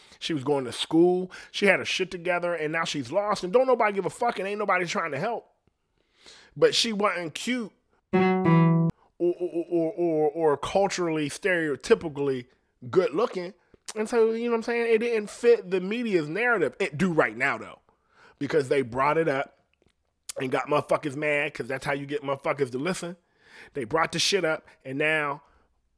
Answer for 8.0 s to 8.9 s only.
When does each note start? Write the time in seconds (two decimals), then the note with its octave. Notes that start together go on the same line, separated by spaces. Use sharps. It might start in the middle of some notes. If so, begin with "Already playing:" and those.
8.13 F#3
8.45 E3